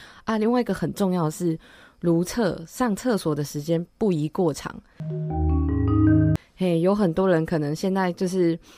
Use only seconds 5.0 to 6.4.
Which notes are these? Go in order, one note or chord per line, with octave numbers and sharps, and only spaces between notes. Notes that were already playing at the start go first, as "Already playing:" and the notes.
Already playing: D#3
F#4
D#2
C#4
G#2
D#4
D#3